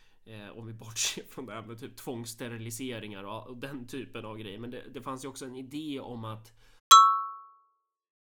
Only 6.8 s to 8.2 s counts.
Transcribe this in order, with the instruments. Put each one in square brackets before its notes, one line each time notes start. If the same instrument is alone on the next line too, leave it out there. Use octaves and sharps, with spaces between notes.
[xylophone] C#6 E6